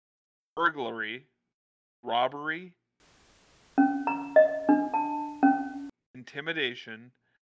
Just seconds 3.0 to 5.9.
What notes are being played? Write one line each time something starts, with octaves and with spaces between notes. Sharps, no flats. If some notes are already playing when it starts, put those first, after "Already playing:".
C#4
A#5
D#5
D4
A5
C#4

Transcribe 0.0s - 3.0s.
burglary, robbery,